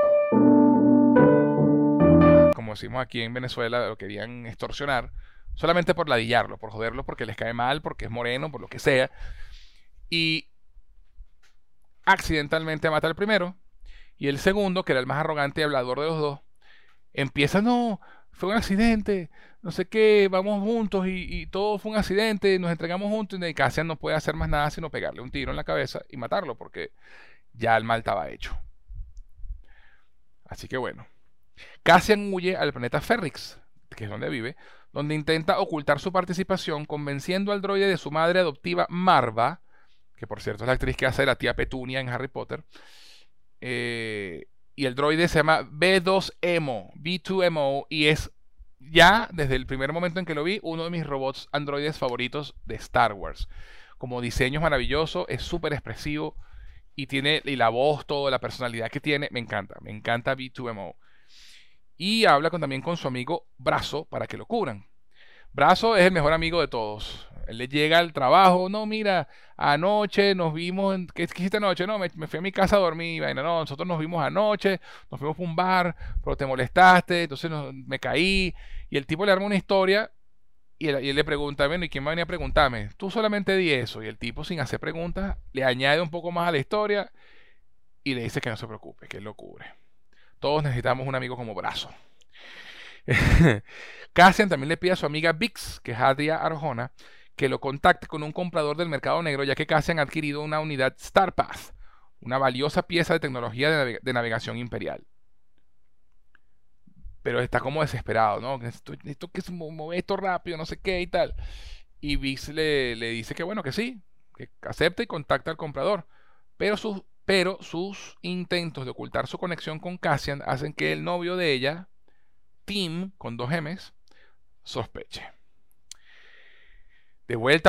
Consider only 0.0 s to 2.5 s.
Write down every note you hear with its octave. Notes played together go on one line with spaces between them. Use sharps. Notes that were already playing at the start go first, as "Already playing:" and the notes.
Already playing: D5
B2 A3 D4
B2 A3 D4
D3 A3 D4 B4
D3 A3 D4
E2 E3 D4 D5
D5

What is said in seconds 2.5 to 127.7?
como decimos aquí en Venezuela, lo querían extorsionar, solamente por ladillarlo, por joderlo, porque les cae mal, porque es moreno, por lo que sea. Y accidentalmente mata al primero, y el segundo, que era el más arrogante y hablador de los dos, empieza, no, fue un accidente, no sé qué, vamos juntos y, todo fue un accidente, nos entregamos juntos y Cassian no puede hacer más nada sino pegarle un tiro en la cabeza y matarlo porque ya el mal estaba hecho. Así que bueno. Cassian huye al planeta Ferrix, que es donde vive, donde intenta ocultar su participación convenciendo al droide de su madre adoptiva Marva, que por cierto es la actriz que hace la tía Petunia en Harry Potter, eh, y el droide se llama B2EMO, B2MO, y es ya desde el primer momento en que lo vi, uno de mis robots androides favoritos de Star Wars. Como diseño es maravilloso, es súper expresivo y tiene y la voz, toda la personalidad que tiene, me encanta, me encanta B2MO. Y habla con, también con su amigo Brazo para que lo cubran. Brazo es el mejor amigo de todos. Él le llega al trabajo, no, mira, anoche nos vimos, ¿qué, hiciste anoche? No, me, fui a mi casa a dormir, vaina, no, nosotros nos vimos anoche, nos fuimos a un bar, pero te molestaste, entonces me caí, y el tipo le arma una historia, y él, le pregunta, bueno, ¿y quién va a venir a preguntarme? Tú solamente di eso, y el tipo sin hacer preguntas, le añade un poco más a la historia, y le dice que no se preocupe, que él lo cubre. Todos necesitamos un amigo como brazo. Cassian también le pide a su amiga Vix, que es Adria Arjona, que lo contacte con un comprador del mercado negro, ya que Cassian ha adquirido una unidad StarPath, una valiosa pieza de tecnología de, navegación imperial. Pero está como desesperado, ¿no? Esto, esto que es mover esto rápido, no sé qué y tal. Y Vix le, le, dice que bueno, que sí, que acepta y contacta al comprador. Pero sus, pero sus intentos de ocultar su conexión con Cassian hacen que el novio de ella, Tim, con dos M's, sospeche. De vuelta